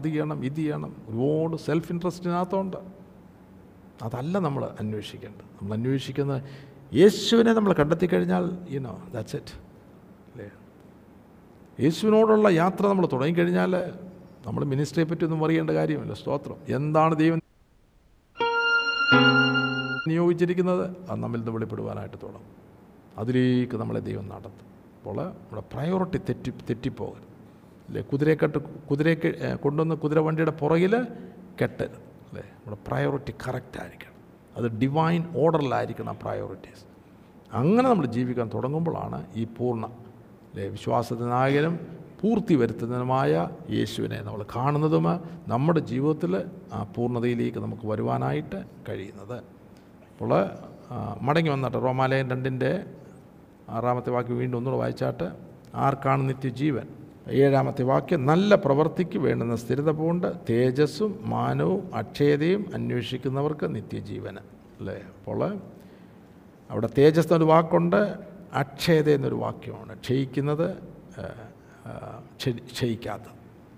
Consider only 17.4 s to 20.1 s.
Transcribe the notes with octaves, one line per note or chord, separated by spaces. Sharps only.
A#4 F6
C3 B3 G#4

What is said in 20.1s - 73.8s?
നിയോഗിച്ചിരിക്കുന്നത്? അത് നമ്മിൽ നിന്ന് വെളിപ്പെടുവാനായിട്ട് തുടങ്ങും. അതിലേക്ക് നമ്മളെ ദൈവം നടത്തും. അപ്പോൾ നമ്മുടെ പ്രയോറിറ്റി തെറ്റി തെറ്റിപ്പോകരുത് അല്ലേ? കുതിരക്കെട്ട് കുതിരയ്ക്ക് കൊണ്ടുവന്ന കുതിര വണ്ടിയുടെ പുറകിൽ കെട്ടരുത് അല്ലേ? നമ്മുടെ പ്രയോറിറ്റി കറക്റ്റ് ആയിരിക്കണം. അത് ഡിവൈൻ ഓർഡറിലായിരിക്കണം ആ പ്രയോറിറ്റീസ് അങ്ങനെ നമ്മൾ ജീവിക്കാൻ തുടങ്ങുമ്പോഴാണ് ഈ പൂർണ അല്ലേ? വിശ്വാസത്തിനായാലും പൂർത്തി വരുത്തുന്നതുമായ യേശുവിനെ നമ്മൾ കാണുന്നതും നമ്മുടെ ജീവിതത്തിൽ ആ പൂർണതയിലേക്ക് നമുക്ക് വരുവാനായിട്ട് കഴിയുന്നത്. അപ്പോൾ മടങ്ങി വന്നിട്ട് റോമാലയം രണ്ടിന്റെ ആറാമത്തെ വാക്യം വീണ്ടും ഒന്നുകൂടെ വായിച്ചാട്ട്. ആർക്കാണ് നിത്യജീവൻ? ഏഴാമത്തെ വാക്യം നല്ല പ്രവൃത്തിക്ക് വേണ്ടുന്ന സ്ഥിരത പൂണ്ട് തേജസ്സും മാനവും അക്ഷയതയും അന്വേഷിക്കുന്നവർക്ക് നിത്യജീവന്. അല്ലേ? അപ്പോൾ അവിടെ തേജസ് എന്നൊരു വാക്കുണ്ട് അക്ഷയത എന്നൊരു വാക്യമാണ്. ക്ഷയിക്കുന്നത് ക്ഷയിക്കാത്തത്.